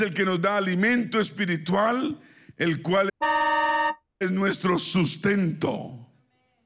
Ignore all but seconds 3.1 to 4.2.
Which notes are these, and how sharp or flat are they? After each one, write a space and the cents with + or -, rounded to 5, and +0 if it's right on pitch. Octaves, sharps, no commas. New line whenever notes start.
D#4 +0 D5 -15 A#5 -30